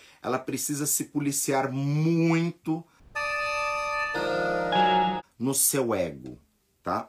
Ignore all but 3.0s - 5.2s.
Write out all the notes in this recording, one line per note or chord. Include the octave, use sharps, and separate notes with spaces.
D5 A5 D#6
G#2 D#3 F3 D4 A#4
F#3 G#5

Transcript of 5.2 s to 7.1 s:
no seu ego, tá?